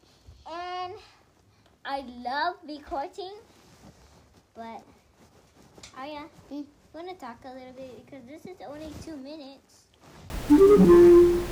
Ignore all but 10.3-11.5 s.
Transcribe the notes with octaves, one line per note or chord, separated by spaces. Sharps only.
D4
G4
G#4
F#3
F4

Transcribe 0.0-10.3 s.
And I love recording, but oh yeah, Mm. I'm gonna talk a little bit because this is only two minutes.